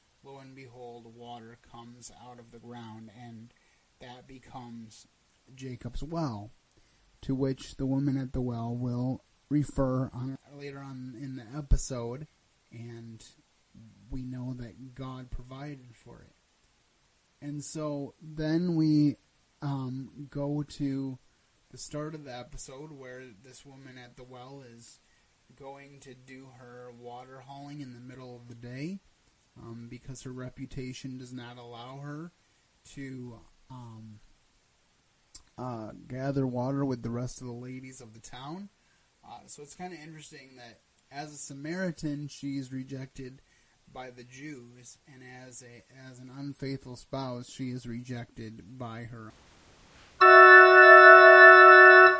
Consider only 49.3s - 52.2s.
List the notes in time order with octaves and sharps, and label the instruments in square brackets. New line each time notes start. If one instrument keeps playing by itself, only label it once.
[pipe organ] F#4 E6 A6 [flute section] D#5 E5 F#6